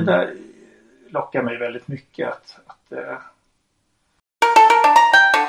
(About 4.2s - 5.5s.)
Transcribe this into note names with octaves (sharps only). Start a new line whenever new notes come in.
A#4
A4
A#4
D4
A#5
G5
D3